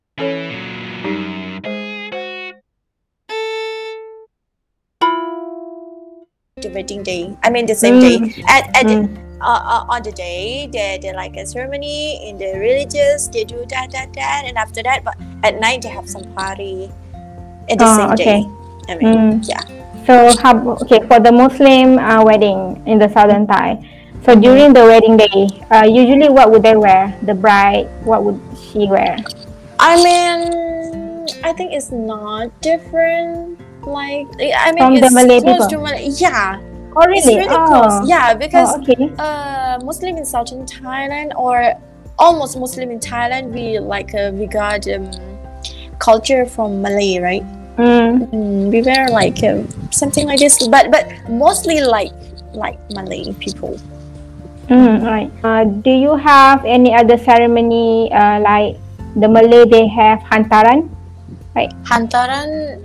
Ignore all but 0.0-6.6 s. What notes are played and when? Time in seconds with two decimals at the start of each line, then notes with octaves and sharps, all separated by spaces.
0.19 E3 C#4 A4 C#5
0.50 A#2 F#3
1.04 F#2 G3 D#4 G4
1.65 G#3 G#4 C5
2.12 F#4 C5 F#5
3.29 A4
5.01 E4 F4 B5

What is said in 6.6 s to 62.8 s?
the wedding day. I mean the same day at at Mm. Uh, on the day they they like a ceremony in the religious. They do that that that, and after that, but at night they have some party in the Oh, same okay. day. I mean, Mm. yeah. So how okay for the Muslim uh, wedding in the southern Thai. So during the wedding day, uh, usually what would they wear? The bride, what would she wear? I mean, I think it's not different. Like, I mean, From the it's Malay close people? to Malay. Yeah, Oh it's really? really oh. close. Yeah, Oh, because okay. uh, Muslim in southern Thailand or almost Muslim in Thailand, we like uh, we got um, culture from Malay, right? Mm. Mm, we wear like uh, something like this, but but mostly like like Malay people. Mm, right. Uh, do you have any other ceremony uh, like the Malay? They have hantaran. Right. Hantaran